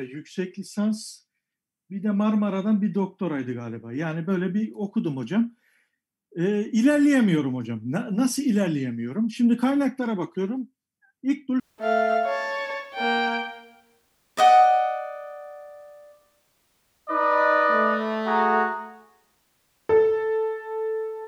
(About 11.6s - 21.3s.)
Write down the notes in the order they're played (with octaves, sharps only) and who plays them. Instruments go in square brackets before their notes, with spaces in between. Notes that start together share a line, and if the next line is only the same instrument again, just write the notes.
[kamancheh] A3 F5
C#5 A5
A#3 G5
[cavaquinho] D5 D#5 F#5
[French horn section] D#4 [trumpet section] B4 D5 D#5
[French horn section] A3
[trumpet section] F#4 G#4 A#5
[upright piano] A4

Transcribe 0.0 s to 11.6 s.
yüksek lisans bir de Marmara'dan bir doktoraydı galiba. Yani böyle bir okudum hocam. E, ilerleyemiyorum hocam. Na- nasıl ilerleyemiyorum? Şimdi kaynaklara bakıyorum. İkbul